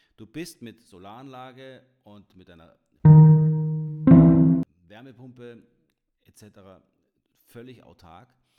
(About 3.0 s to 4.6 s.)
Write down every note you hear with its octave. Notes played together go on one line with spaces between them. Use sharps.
D#3
E3 C4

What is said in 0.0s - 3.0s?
du bist mit Solaranlage und mit einer